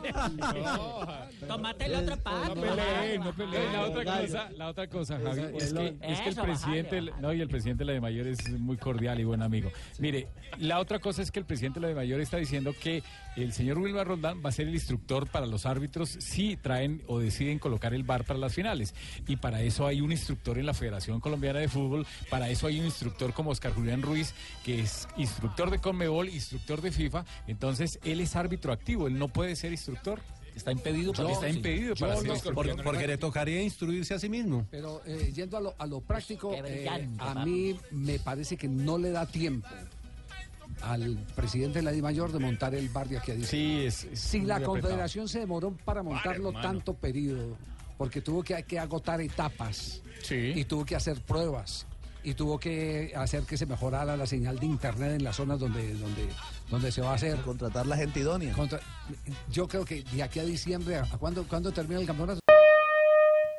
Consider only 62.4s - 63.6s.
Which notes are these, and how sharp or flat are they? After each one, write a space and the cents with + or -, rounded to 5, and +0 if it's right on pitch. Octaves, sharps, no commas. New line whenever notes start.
D#5 -30